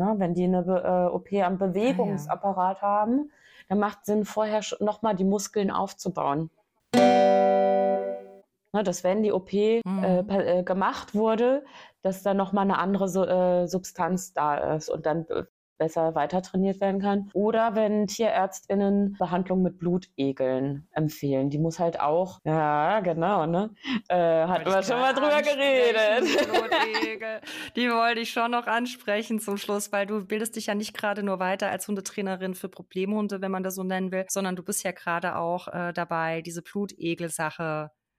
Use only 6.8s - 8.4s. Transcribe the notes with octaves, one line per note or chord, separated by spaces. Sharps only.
G3 B3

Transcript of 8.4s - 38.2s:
Ne, dass wenn die OP mhm. äh, äh, gemacht wurde, dass da nochmal eine andere äh, Substanz da ist und dann äh, besser weiter trainiert werden kann. Oder wenn TierärztInnen Behandlung mit Blutegeln empfehlen. Die muss halt auch, ja, genau, ne? Äh, hatten wir schon mal drüber geredet. Blutegel. Die wollte ich schon noch ansprechen zum Schluss, weil du bildest dich ja nicht gerade nur weiter als Hundetrainerin für Problemhunde, wenn man das so nennen will, sondern du bist ja gerade auch äh, dabei, diese Blutegel-Sache